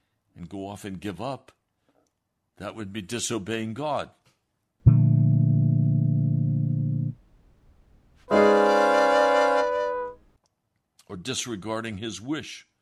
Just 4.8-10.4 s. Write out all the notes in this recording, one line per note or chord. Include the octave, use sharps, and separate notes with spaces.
A#2 D3 F3 A3
G#3 C#4 D#4 G#4 B4 C5 D5 F5